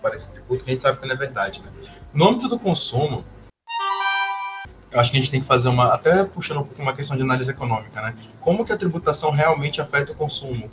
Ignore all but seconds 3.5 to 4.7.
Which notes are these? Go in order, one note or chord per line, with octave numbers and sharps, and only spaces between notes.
A#5
G4
B5
G5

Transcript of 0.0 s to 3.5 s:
para esse tributo, que a gente sabe que não é verdade. Né? No âmbito do consumo,